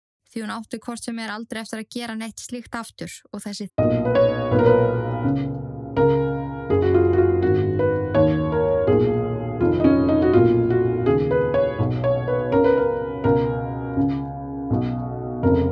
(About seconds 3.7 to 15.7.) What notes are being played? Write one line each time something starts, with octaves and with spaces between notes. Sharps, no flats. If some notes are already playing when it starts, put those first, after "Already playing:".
B1 A#2 D#5
B4
C#5
B1 A#2 A#4 B4
B4
C#2 C#3
C#2 C#3 A#4
F#1 F#2 C#3 G#4
F#4
F4
F#4
F4
G#1 G#2 D#3 F#4
B4
D#2 D#3 C#5
A#4
B1 A#2 G#4
F1 F2 D#3 F4
D#4
C#4
D#4
F#4
B1 A#2 F4
F#4
D#2 C#3 G#4
B4
C#5
B1 B2
C#5
B4
C#2 C#3 A#4
B4
A#4
C#2 B2 A#4
C#2 C#3
B1 B2
F1 F2 C#3 A#4